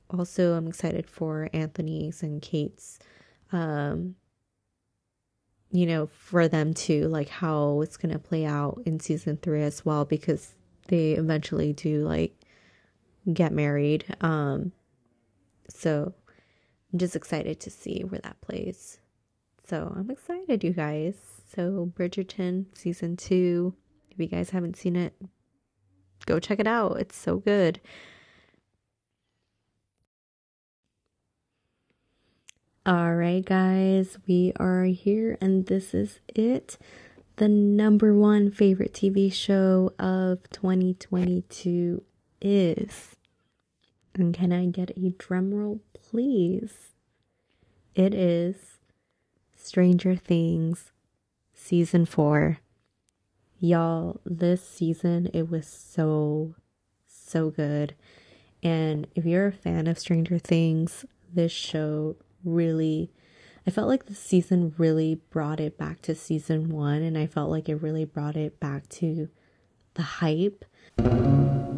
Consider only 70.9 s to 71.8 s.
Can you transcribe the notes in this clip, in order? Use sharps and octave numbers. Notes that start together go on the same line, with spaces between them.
A#2
B2
A#2
G#2
C#3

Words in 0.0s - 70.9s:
Also, I'm excited for Anthony's and Kate's, um, you know, for them too, like how it's going to play out in season three as well, because they eventually do like get married. Um, so I'm just excited to see where that plays. So I'm excited, you guys. So, Bridgerton season two. If you guys haven't seen it, go check it out. It's so good. All right, guys, we are here, and this is it. The number one favorite TV show of 2022 is. And can I get a drum roll, please? It is Stranger Things season four. Y'all, this season, it was so, so good. And if you're a fan of Stranger Things, this show really, I felt like the season really brought it back to season one. And I felt like it really brought it back to the hype.